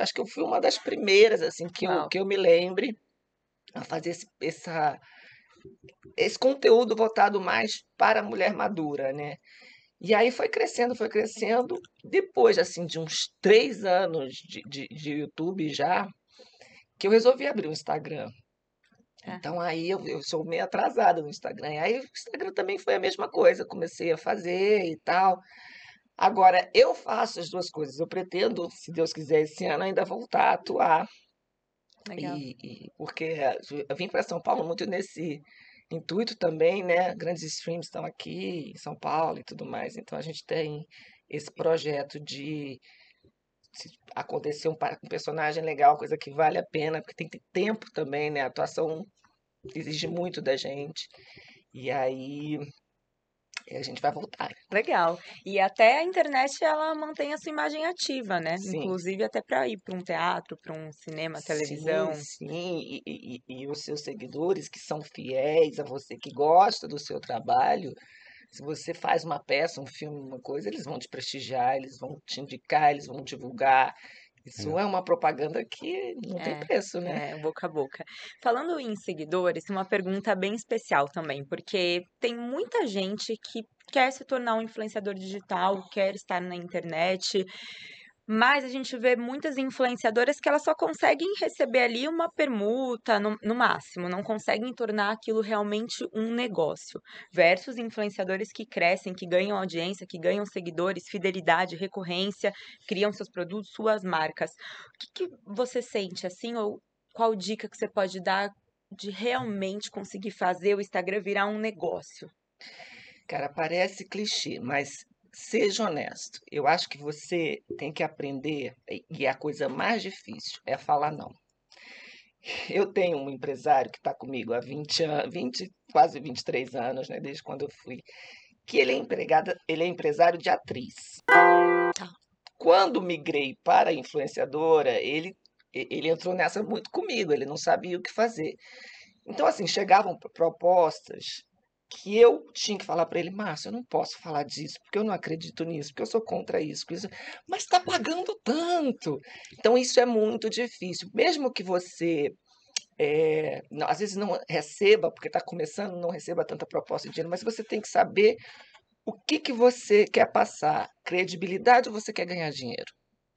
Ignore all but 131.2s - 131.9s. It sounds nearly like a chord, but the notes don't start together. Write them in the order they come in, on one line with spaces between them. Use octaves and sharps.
B4 G4 F3